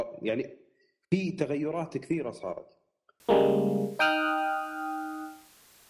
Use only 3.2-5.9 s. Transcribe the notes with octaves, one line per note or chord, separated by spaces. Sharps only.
C#3 G3 G#3 A#3
D#4 G5 D#6 F6 F#6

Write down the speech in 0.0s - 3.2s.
يعني في تغيرات كثيرة صارت.